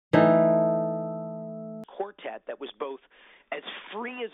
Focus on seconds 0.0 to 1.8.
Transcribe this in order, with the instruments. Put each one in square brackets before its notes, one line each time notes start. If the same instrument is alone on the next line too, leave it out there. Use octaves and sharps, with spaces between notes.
[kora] E3 D#4 [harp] A3